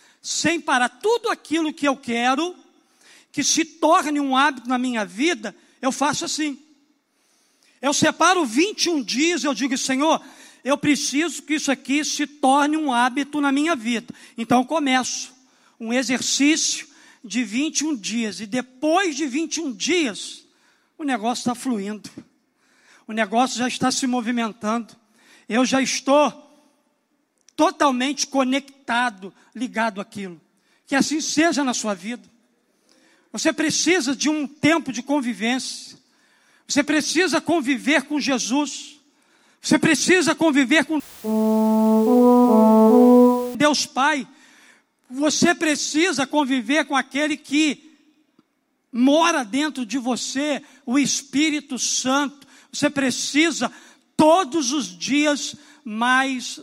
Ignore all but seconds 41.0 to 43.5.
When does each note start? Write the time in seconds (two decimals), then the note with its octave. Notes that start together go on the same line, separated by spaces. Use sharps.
41.25 A3
42.07 B3
42.48 A3
42.90 B3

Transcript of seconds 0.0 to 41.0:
sem parar. Tudo aquilo que eu quero que se torne um hábito na minha vida, eu faço assim. Eu separo 21 dias, eu digo, Senhor, eu preciso que isso aqui se torne um hábito na minha vida. Então eu começo um exercício de 21 dias, e depois de 21 dias, o negócio está fluindo o negócio já está se movimentando, eu já estou totalmente conectado, ligado àquilo. Que assim seja na sua vida. Você precisa de um tempo de convivência. Você precisa conviver com Jesus. Você precisa conviver com